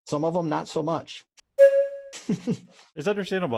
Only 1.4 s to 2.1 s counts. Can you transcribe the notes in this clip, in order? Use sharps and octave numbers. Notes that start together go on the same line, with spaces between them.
C#5